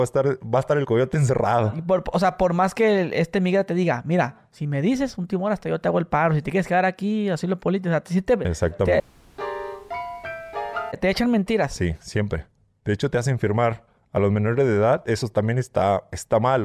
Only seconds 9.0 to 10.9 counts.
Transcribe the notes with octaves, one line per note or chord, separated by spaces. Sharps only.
G4 G#4 A#4 D5 C6
F5 B5 C#7
E5 G6 D7
G#4 A#4 D5 F5 G#5
A4 E5 F5 D#6 F6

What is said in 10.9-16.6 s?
te, te echan mentiras. Sí, siempre. De hecho, te hacen firmar a los menores de edad. Eso también está, está mal.